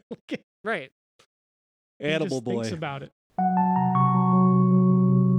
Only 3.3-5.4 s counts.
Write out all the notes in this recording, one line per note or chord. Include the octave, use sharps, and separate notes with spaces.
F#3 F#5
F#3 A5
C3 A#5
C3 C#6
F#3
F#3
C3
F#3
C3
C3